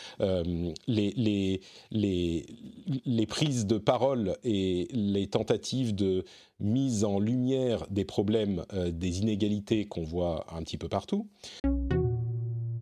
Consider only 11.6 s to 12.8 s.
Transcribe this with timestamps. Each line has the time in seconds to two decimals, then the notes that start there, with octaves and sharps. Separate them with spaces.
11.64 B1 C#4
11.91 E2 C3 E3 F#4
12.04 A#2